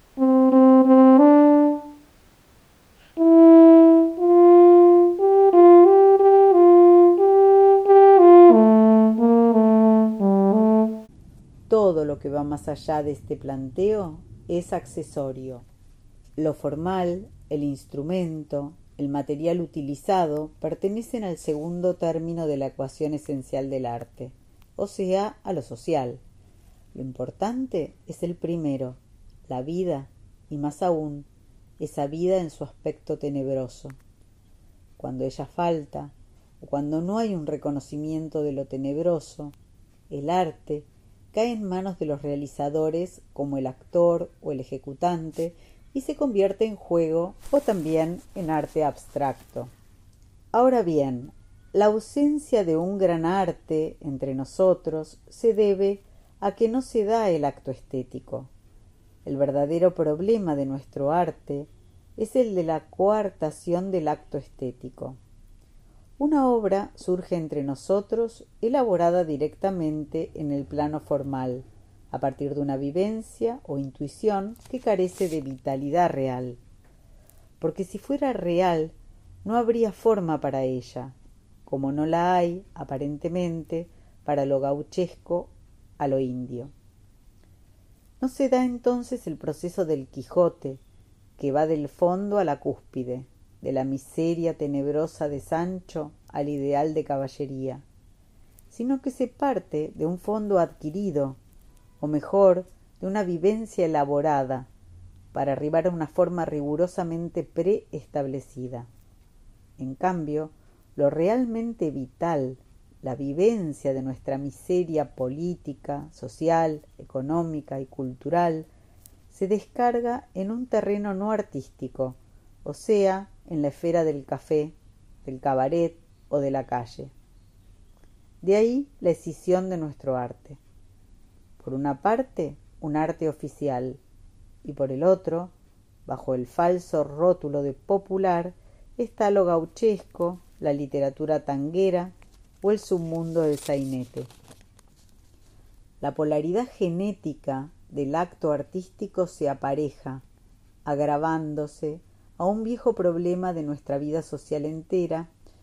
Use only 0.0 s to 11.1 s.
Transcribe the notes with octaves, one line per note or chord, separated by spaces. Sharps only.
C4
C4
C4
D4
E4
F4
G4
F4
G4
G4
F4
G4
G4
F4
A3
A#3
A3
G3
A3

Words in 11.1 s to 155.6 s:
Todo lo que va más allá de este planteo es accesorio. Lo formal, el instrumento, el material utilizado pertenecen al segundo término de la ecuación esencial del arte, o sea, a lo social. Lo importante es el primero, la vida, y más aún, esa vida en su aspecto tenebroso. Cuando ella falta, o cuando no hay un reconocimiento de lo tenebroso, el arte cae en manos de los realizadores como el actor o el ejecutante y se convierte en juego o también en arte abstracto. Ahora bien, la ausencia de un gran arte entre nosotros se debe a que no se da el acto estético. El verdadero problema de nuestro arte es el de la coartación del acto estético. Una obra surge entre nosotros elaborada directamente en el plano formal, a partir de una vivencia o intuición que carece de vitalidad real. Porque si fuera real, no habría forma para ella, como no la hay, aparentemente, para lo gauchesco a lo indio. No se da entonces el proceso del Quijote, que va del fondo a la cúspide, de la miseria tenebrosa de Sancho al ideal de caballería, sino que se parte de un fondo adquirido, o mejor, de una vivencia elaborada, para arribar a una forma rigurosamente preestablecida. En cambio, lo realmente vital, la vivencia de nuestra miseria política, social, económica y cultural, se descarga en un terreno no artístico, o sea, en la esfera del café, del cabaret o de la calle. De ahí la escisión de nuestro arte por una parte un arte oficial y por el otro, bajo el falso rótulo de popular, está lo gauchesco, la literatura tanguera el submundo del sainete. La polaridad genética del acto artístico se apareja, agravándose a un viejo problema de nuestra vida social entera,